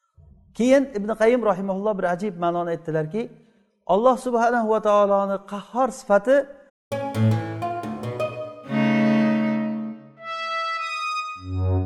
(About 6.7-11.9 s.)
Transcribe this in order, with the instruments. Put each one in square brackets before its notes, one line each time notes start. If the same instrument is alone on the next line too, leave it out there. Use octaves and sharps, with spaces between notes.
[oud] C#4
A2
E3
F4
D2
B2
D#5
[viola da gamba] C#3 A3 D#4
[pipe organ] E5
D#6
F#2